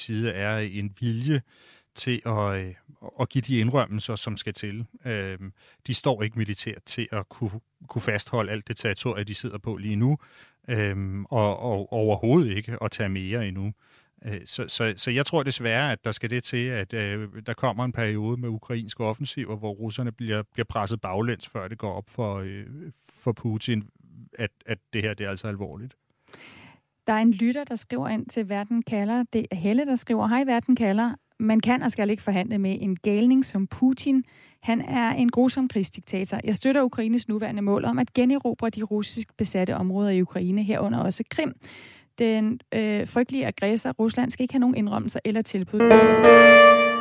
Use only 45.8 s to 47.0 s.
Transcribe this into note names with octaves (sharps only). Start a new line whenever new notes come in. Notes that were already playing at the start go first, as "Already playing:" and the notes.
Already playing: A#3
A3
A#3 D5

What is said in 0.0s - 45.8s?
side er en vilje til at, øh, at give de indrømmelser, som skal til. Øh, de står ikke militært til at kunne, kunne fastholde alt det territorie, de sidder på lige nu, øh, og, og overhovedet ikke at tage mere endnu. Øh, så, så, så jeg tror desværre, at der skal det til, at øh, der kommer en periode med ukrainske offensiver, hvor russerne bliver, bliver presset baglæns, før det går op for, øh, for Putin, at, at det her det er altså alvorligt. Der er en lytter, der skriver ind til Verden kalder. Det er Helle, der skriver, Hej Verden kalder. Man kan og skal ikke forhandle med en galning som Putin. Han er en grusom krigsdiktator. Jeg støtter Ukraines nuværende mål om at generobre de russisk besatte områder i Ukraine, herunder også Krim. Den øh, frygtelige aggressor Rusland skal ikke have nogen indrømmelser eller tilbud.